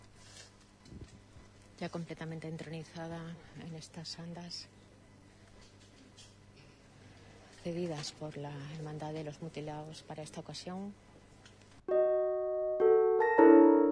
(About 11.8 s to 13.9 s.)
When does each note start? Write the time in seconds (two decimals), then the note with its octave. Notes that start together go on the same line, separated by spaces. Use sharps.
11.88 F#4 D#5
12.80 F#4 A4
13.19 A#4 A5 A#6
13.38 D4 E4 A4 A#4 C#5 A#5